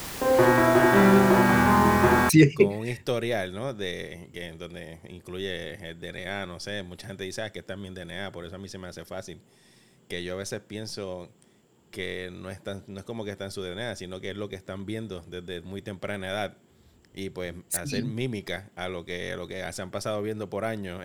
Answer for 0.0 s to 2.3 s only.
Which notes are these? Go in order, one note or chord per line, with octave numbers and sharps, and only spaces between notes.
C4
B2
E4
B2
G3
G3
B2
E2
G#3
E2
B2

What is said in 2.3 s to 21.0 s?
con un historial, ¿no? De que donde incluye el DNA, no sé, mucha gente dice ah, que está en mi DNA, por eso a mí se me hace fácil, que yo a veces pienso que no es, no es como que está en su DNA, sino que es lo que están viendo desde muy temprana edad. Y pues hacer mímica a lo que, lo que se han pasado viendo por años